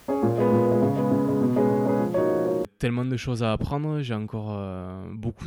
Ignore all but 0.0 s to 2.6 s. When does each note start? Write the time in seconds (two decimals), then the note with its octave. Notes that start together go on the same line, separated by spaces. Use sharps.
0.08 C#4 G#4 C#5
0.23 A#2
0.38 G#3 B3
0.52 A#2
0.66 G#3 B3
0.82 C#3
0.96 G#3 B3
1.11 C#3
1.26 G#3 B3
1.41 B2
1.56 G#3 C#4 G#4 B4
1.70 B2
1.85 G#3 C#4 G#4 B4
1.99 F3
2.14 A#3 D#4 F#4 C#5
2.29 F3
2.45 A#3 D#4 F#4 C#5